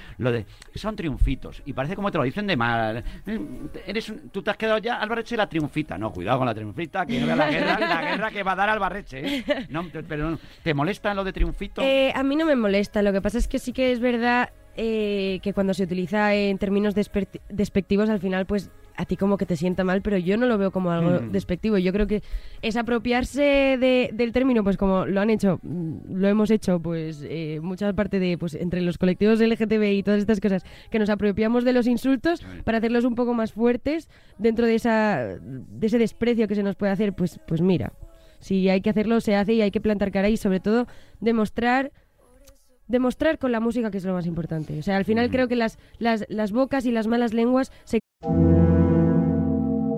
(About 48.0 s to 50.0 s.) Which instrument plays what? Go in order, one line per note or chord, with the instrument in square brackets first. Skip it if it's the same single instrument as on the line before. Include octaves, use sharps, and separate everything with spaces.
[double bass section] F2 E3 [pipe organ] D#3 A3 C4